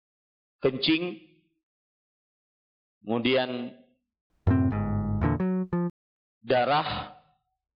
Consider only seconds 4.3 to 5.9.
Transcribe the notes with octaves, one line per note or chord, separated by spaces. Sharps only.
F#2 A2 C3 C4
G1 G#2
E2 A#2 D3
F#3
F3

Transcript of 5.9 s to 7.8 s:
darah